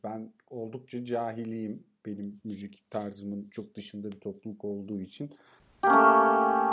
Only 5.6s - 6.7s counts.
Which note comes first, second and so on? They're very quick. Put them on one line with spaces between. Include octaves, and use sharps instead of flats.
G4 A#3 C#4 A3